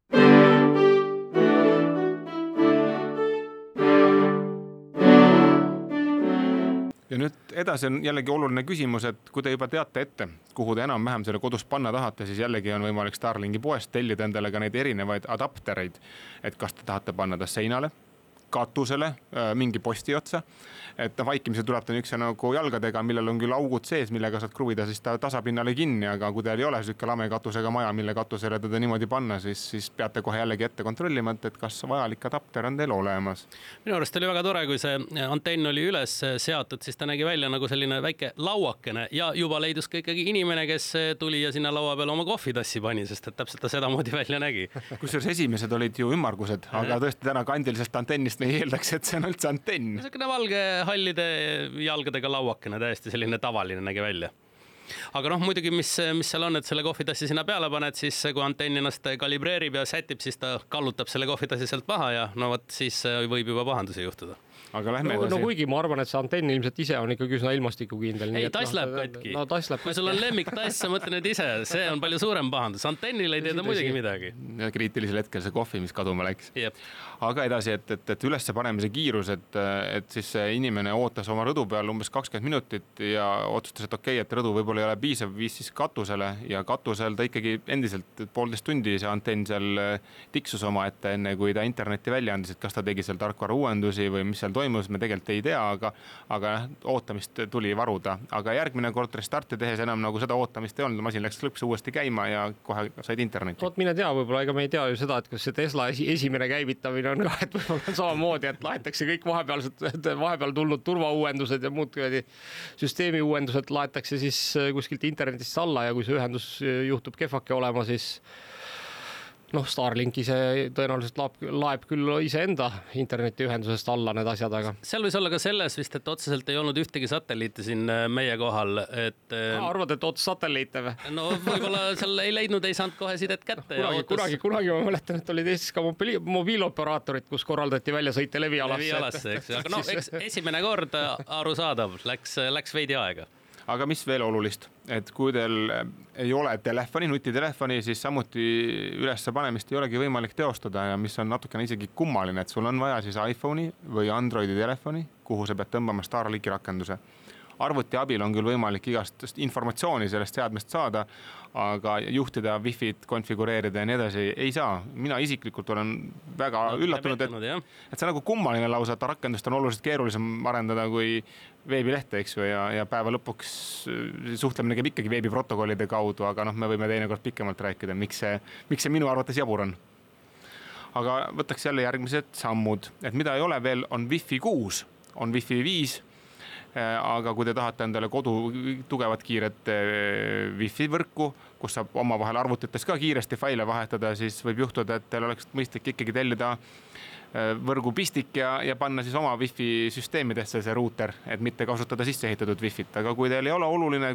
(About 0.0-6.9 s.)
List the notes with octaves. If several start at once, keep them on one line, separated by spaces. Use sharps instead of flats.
D3 G3 B3 D4 C5
A4
G4
E3 A3 D4 F#4
A4
F#4
E4
D3 A3 D4 E4
F#4
A4
D3 G3 D4 G4
D3 F#3 B3 D4 F#4
E4
D4
F#3 A3 C4
E4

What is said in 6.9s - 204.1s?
ja nüüd edasi on jällegi oluline küsimus, et kui te juba teate ette, kuhu te enam-vähem selle kodus panna tahate, siis jällegi on võimalik Starlinki poest tellida endale ka neid erinevaid adaptereid. et kas te tahate panna ta seinale, katusele mingi posti otsa et noh, vaikimisi tuleb ta niisuguse nagu jalgadega, millel on küll augud sees, millega saad kruvida siis ta tasapinnale kinni, aga kui teil ei ole sihuke lame katusega maja, mille katusele teda niimoodi panna, siis, siis peate kohe jällegi ette kontrollima, et, et kas vajalik adapter on teil olemas. minu arust oli väga tore, kui see antenn oli üles seatud, siis ta nägi välja nagu selline väike lauakene ja juba leidus ka ikkagi inimene, kes tuli ja sinna laua peale oma kohvitassi pani, sest et täpselt ta sedamoodi välja nägi. kusjuures esimesed olid ju ümmargused, aga tõesti täna kandilisest antennist ei eeldaks, et see on üldse antenn. niisugune valge hallide jalgadega lauakene, täiesti selline tavaline nägi välja aga noh, muidugi, mis, mis seal on, et selle kohvitassi sinna peale paned, siis kui antenn ennast kalibreerib ja sätib, siis ta kallutab selle kohvitassi sealt maha ja no vot, siis võib juba pahandusi juhtuda aga lähme edasi. no kuigi ma arvan, et see antenn ilmselt ise on ikkagi üsna ilmastikukindel. ei, tass no, läheb katki. no tass läheb katki. kui sul on lemmiktass, sa mõtle nüüd ise, see on palju suurem pahandus, antennil ei tee ta muidugi midagi. kriitilisel hetkel see kohvi, mis kaduma läks. aga edasi, et, et, et ülespanemise kiirus, et, et siis see inimene ootas oma rõdu peal umbes kakskümmend minutit ja otsustas, et okei okay,, et rõdu võib-olla ei ole piisav, viis siis katusele ja katusel ta ikkagi endiselt poolteist tundi see antenn seal tiksus omaette, enne kui ta internetti välja andis, et kas ta tegi seal tarkvara uuendusi või mis seal toimus me tegelikult ei tea, aga, aga ootamist tuli varuda. aga järgmine kord restarti tehes enam nagu seda ootamist ei olnud, masin läks klõpsu uuesti käima ja kohe said internetti. vot mine tea, võib-olla ega me ei tea ju seda, et kas see Tesla esi, esimene käivitamine on ka, et võib-olla samamoodi, et laetakse kõik vahepealsed, vahepeal tulnud turvauuendused ja muud kuradi süsteemi uuendused laetakse siis kuskilt internetist alla ja kui see ühendus juhtub kehvake olema, siis noh, Starlink ise tõenäoliselt laeb, laeb küll iseenda internetiühendusest alla need asjad, aga. seal võis olla ka selles vist, et otseselt ei olnud ühtegi satelliiti siin äh, meie kohal, et. Äh, arvad, et ots satelliite või? no võib-olla seal ei leidnud, ei saanud kohe sidet kätte no,. kunagi ootas..., kunagi, kunagi ma mäletan, et olid Eestis ka mobiili, mobiiloperaatorid, kus korraldati väljasõite levialasse. levialasse, eks ju, aga noh, eks esimene kord arusaadav, läks, läks veidi aega aga mis veel olulist, et kui teil äh, ei ole telefoni, nutitelefoni, siis samuti ülespanemist ei olegi võimalik teostada ja mis on natukene isegi kummaline, et sul on vaja siis iPhone'i või Androidi telefoni, kuhu sa pead tõmbama Starlinki rakenduse arvuti abil on küll võimalik igast informatsiooni sellest seadmest saada, aga juhtida wifi't, konfigureerida ja nii edasi ei saa. mina isiklikult olen väga no, üllatunud, et, et see on nagu kummaline lausa, et rakendust on oluliselt keerulisem arendada kui veebilehte, eks ju, ja, ja päeva lõpuks äh, suhtlemine käib ikkagi veebiprotokollide kaudu, aga noh, me võime teinekord pikemalt rääkida, miks see, miks see minu arvates jabur on. Aga võtaks jälle järgmised sammud, et mida ei ole veel, on Wi-Fi kuus, on Wi-Fi viis aga kui te tahate endale kodu tugevat kiiret äh, wifi võrku, kus saab omavahel arvutites ka kiiresti faile vahetada, siis võib juhtuda, et teil oleks mõistlik ikkagi tellida äh, võrgupistik ja, ja panna siis oma wifi süsteemidesse see ruuter, et mitte kasutada sisse ehitatud wifi't, aga kui teil ei ole oluline,